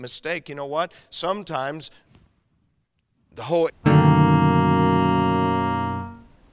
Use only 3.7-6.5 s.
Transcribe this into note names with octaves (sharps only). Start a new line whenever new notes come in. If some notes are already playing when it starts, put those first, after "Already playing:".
B1 F#2 D3 D#3 A3 A#3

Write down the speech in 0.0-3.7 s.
mistake. You know what? Sometimes the whole